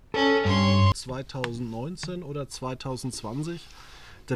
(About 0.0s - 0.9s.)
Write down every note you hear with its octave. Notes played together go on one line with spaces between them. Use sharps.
C#4 A4
G2 C#5 C6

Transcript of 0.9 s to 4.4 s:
2019 oder 2020. Da